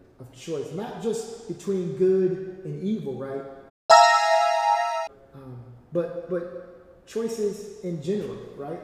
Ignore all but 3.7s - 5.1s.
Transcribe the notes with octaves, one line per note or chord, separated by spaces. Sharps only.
E5 F5 G#5 A#5 E6 A#6